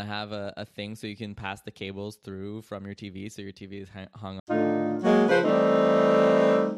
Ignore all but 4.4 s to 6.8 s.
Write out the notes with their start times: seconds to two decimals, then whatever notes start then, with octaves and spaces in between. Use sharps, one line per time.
4.50 A2 D3 D#3 D#4 F4
5.03 F#3 G#3 A#3
5.29 C#3 F3 B4 C5
5.44 E3 G3 A3 C4 D#4